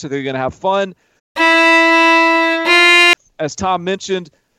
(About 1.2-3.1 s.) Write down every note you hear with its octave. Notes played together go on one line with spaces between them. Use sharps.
E4
F4